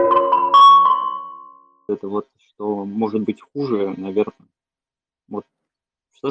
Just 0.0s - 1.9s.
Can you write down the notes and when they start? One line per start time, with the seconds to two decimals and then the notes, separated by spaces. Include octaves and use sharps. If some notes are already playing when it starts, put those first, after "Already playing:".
Already playing: C#4 F4 A#4 C#5
0.11 C6
0.32 B5
0.54 C#6
0.85 C6